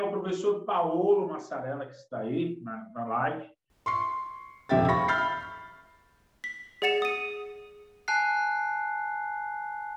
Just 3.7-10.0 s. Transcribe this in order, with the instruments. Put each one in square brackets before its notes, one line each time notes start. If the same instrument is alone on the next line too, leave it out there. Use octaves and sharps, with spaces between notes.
[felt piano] C6 C#6 C7
D#1 F2 C3 E5 G5 A6
F5 B5 C#6 A#6
B5 F6 G6 A6 C7
[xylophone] B6
G#4 D5 F#5 A6 C#7 E7
D#6 D#7
[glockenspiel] G#5 A5 F#6 C7